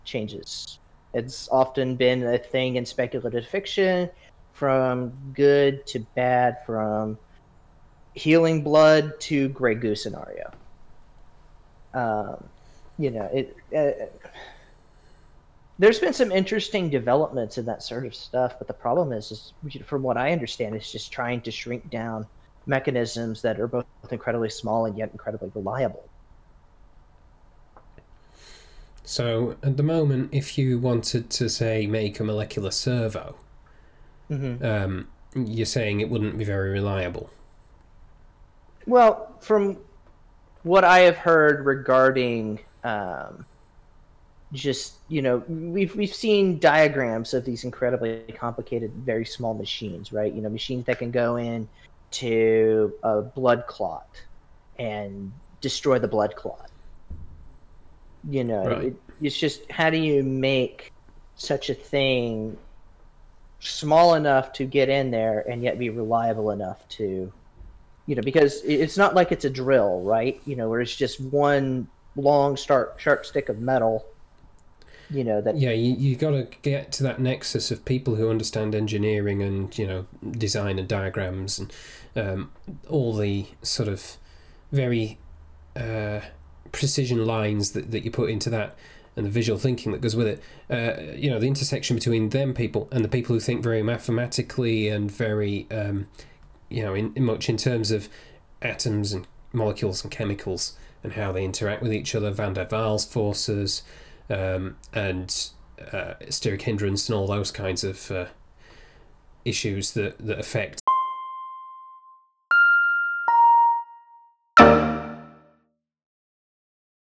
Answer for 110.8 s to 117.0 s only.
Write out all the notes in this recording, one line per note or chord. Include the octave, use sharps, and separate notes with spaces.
C6
F6
A#5
D#2 A#3 D5 E6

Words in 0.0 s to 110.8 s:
changes. It's often been a thing in speculative fiction, from good to bad, from healing blood to Grey Goo scenario. Um, you know, it. Uh, there's been some interesting developments in that sort of stuff, but the problem is, is from what I understand, is just trying to shrink down mechanisms that are both incredibly small and yet incredibly reliable. So, at the moment, if you wanted to say make a molecular servo, Mm-hmm. um, you're saying it wouldn't be very reliable. Well, from what I have heard regarding um, just you know we've we've seen diagrams of these incredibly complicated, very small machines, right? You know, machines that can go in to a blood clot and destroy the blood clot. You know, Right. it, it's just how do you make such a thing small enough to get in there and yet be reliable enough to you know because it's not like it's a drill right you know where it's just one long sharp sharp stick of metal you know that Yeah, you you got to get to that nexus of people who understand engineering and you know design and diagrams and um, all the sort of very uh, precision lines that, that you put into that and the visual thinking that goes with it. Uh, you know, the intersection between them people and the people who think very mathematically and very um, you know in, in much in terms of atoms and molecules and chemicals and how they interact with each other, Van der Waals forces um, and uh, steric hindrance and all those kinds of uh, issues that, that affect